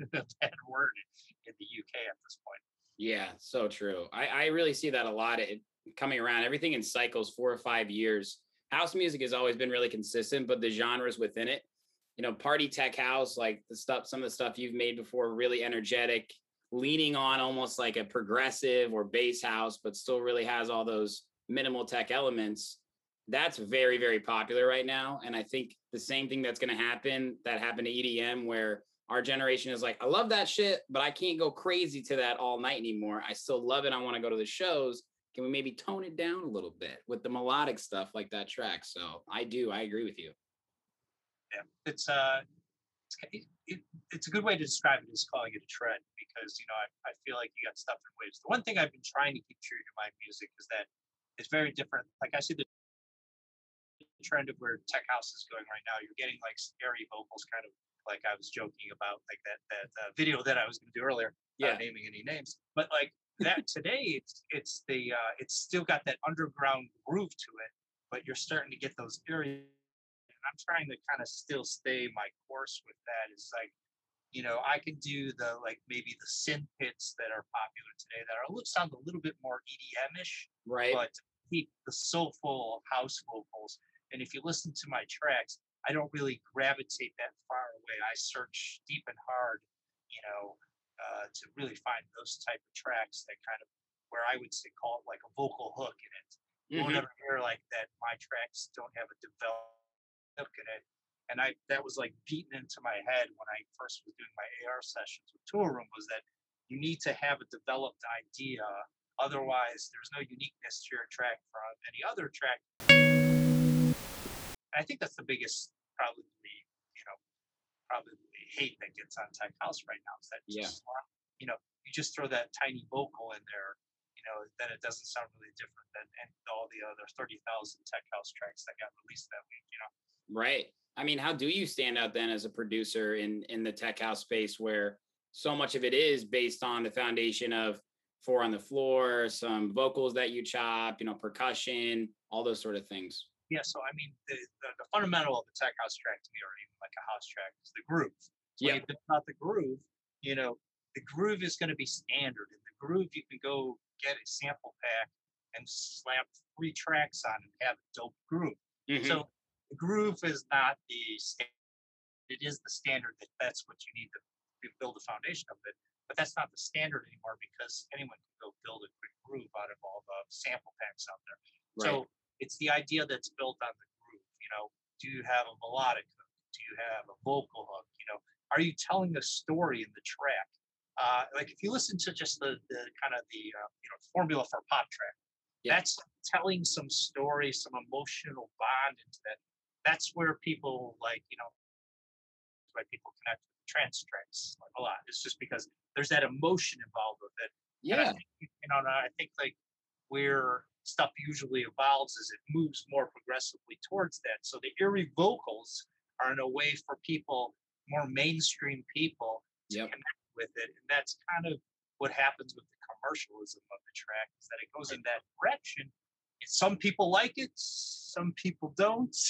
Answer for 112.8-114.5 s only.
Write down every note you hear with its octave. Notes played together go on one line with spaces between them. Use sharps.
D#3 B3 C#5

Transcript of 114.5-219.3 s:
And I think that's the biggest probably you know probably hate that gets on tech house right now is that Yeah. just, you know you just throw that tiny vocal in there you know then it doesn't sound really different than and all the other 30,000 tech house tracks that got released that week you know Right. I mean, how do you stand out then as a producer in in the tech house space where so much of it is based on the foundation of four on the floor, some vocals that you chop, you know, percussion, all those sort of things. yeah so i mean the, the, the fundamental of the tech house track to me or even like a house track is the groove so Yeah. you think about the groove you know the groove is going to be standard and the groove you can go get a sample pack and slap three tracks on and have a dope groove Mhm. So the groove is not the standard. It is the standard that that's what you need to build a foundation of it. But that's not the standard anymore because anyone can go build a quick groove out of all the sample packs out there. right. So it's the idea that's built on the groove. You know, do you have a melodic hook? Do you have a vocal hook? You know, are you telling a story in the track? Uh, like if you listen to just the, the kind of the uh, you know formula for a pop track, Yeah. that's telling some story, some emotional bond into that. That's where people like you know, why people connect with trance tracks like a lot. It's just because there's that emotion involved with it. Yeah. think, you know, I think like where stuff usually evolves is it moves more progressively towards that. So the eerie vocals are in a way for people, more mainstream people, to Yep. connect with it. And that's kind of what happens with the commercialism of the track is that it goes in that direction. And some people like it, some people don't,